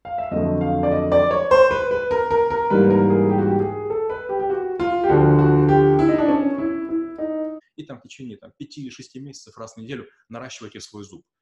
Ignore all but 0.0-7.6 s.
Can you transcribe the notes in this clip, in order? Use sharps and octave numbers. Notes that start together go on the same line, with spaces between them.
F5
E5
F2 D3 F#3 A3 D#5
F5
D5
D#5
D5
C#5
C5
B4
B4
A#4
A#4
A#4
G#2 E3 G3 A#3 B4
A#4
G#4
G4
F#4
G4
G#4
A4
B4
G4
G4
F#4
F4
G4
D2 D3 F3 F#4
F#4
G4
E4
D#4
D4
C#4
E4
E4
D#4